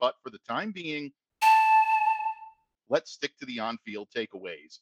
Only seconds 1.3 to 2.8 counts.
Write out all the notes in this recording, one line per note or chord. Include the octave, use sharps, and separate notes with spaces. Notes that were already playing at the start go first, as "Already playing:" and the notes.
A5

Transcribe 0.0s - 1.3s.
But for the time being,